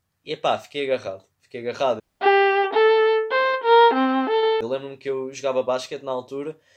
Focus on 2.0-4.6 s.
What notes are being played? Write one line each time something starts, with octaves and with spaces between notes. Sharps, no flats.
G4
A4
C5
A#4
C4
A4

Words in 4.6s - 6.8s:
Eu lembro-me que eu jogava basquete na altura